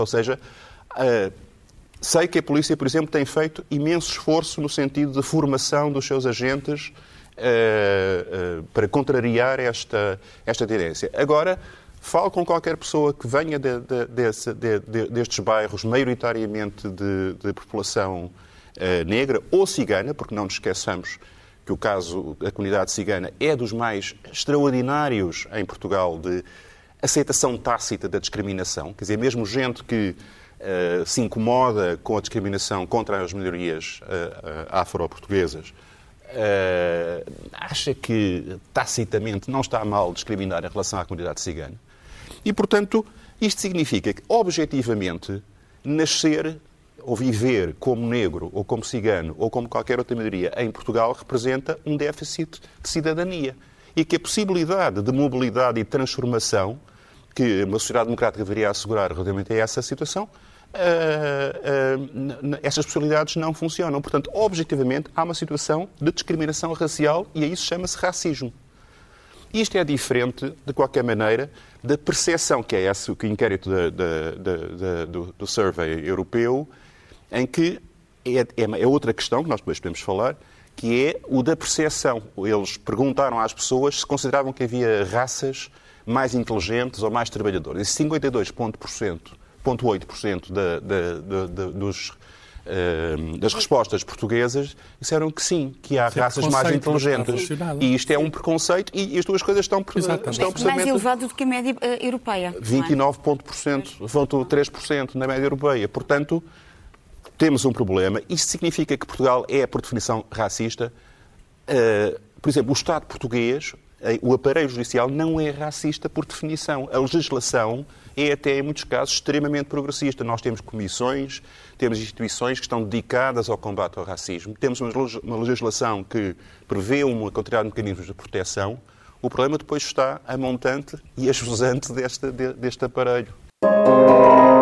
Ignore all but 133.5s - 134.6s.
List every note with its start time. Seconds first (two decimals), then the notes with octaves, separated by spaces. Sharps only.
133.62 G#3 C#5
133.85 C3 C5
134.07 C3 B4
134.24 A#4
134.31 C3
134.37 G#4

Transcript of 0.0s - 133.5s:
Ou seja, uh, sei que a polícia, por exemplo, tem feito imenso esforço no sentido de formação dos seus agentes uh, uh, para contrariar esta, esta tendência. Agora, Falo com qualquer pessoa que venha de, de, desse, de, destes bairros, maioritariamente de, população negra ou cigana, porque não nos esqueçamos que o caso da comunidade cigana é dos mais extraordinários em Portugal de aceitação tácita da discriminação. Quer dizer, mesmo gente que uh, se incomoda com a discriminação contra as minorias uh, afro-portuguesas acha que tacitamente não está mal discriminar em relação à comunidade cigana. E, portanto, isto significa que, objetivamente, nascer ou viver como negro, ou como cigano, ou como qualquer outra minoria em Portugal representa um déficit de cidadania. E que a possibilidade de mobilidade e transformação que uma sociedade democrática deveria assegurar relativamente a essa situação, uh, uh, essas possibilidades não funcionam. Portanto, objetivamente, há uma situação de discriminação racial e a isso chama-se racismo. Isto é diferente, de qualquer maneira, da percepção que é esse, que o inquérito da, da, da, do, do survey europeu, em que é, é, é, outra questão que nós depois podemos falar, que é o da percepção. Eles perguntaram às pessoas se consideravam que havia raças mais inteligentes ou mais trabalhadoras. E 52,8% da, da, da, dos Uh, das respostas portuguesas disseram que sim, que há raças mais inteligentes. E isto é um preconceito e as duas coisas estão, estão Mais elevado do que a média uh, europeia. 29,3% na média europeia. Portanto, temos um problema. Isto significa que Portugal é, por definição, racista. Uh, por exemplo, o Estado português, o aparelho judicial não é racista por definição. A legislação é até, em muitos casos, extremamente progressista. Nós temos comissões, temos instituições que estão dedicadas ao combate ao racismo, temos uma legislação que prevê uma quantidade de mecanismos de proteção. O problema depois está a montante e a jusante deste, deste aparelho